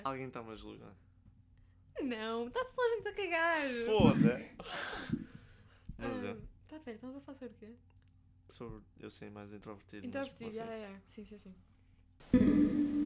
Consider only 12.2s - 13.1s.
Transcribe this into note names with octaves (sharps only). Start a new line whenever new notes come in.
B3
G#3
D4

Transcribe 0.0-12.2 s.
Alguém está-me a julgar. Não, está toda a gente a cagar. Foda! Mas é. Tá pera, estamos a falar sobre o quê? Sobre eu ser mais introvertido. Introvertido, já, já, já. Sim, sim, sim.